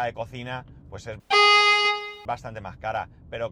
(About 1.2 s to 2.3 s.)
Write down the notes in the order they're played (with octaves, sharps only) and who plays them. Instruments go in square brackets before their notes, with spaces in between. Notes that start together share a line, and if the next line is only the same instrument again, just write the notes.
[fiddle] G#4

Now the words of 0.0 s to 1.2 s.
de cocina, pues es